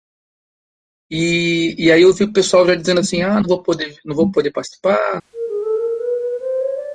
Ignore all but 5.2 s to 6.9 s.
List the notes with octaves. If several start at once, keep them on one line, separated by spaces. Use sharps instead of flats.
A#4
G#4
A4
A#4
B4
B4
B4
C5
C#5
D5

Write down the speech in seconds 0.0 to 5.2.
E, e aí eu vi o pessoal já dizendo assim, ah, não vou poder, não vou poder participar,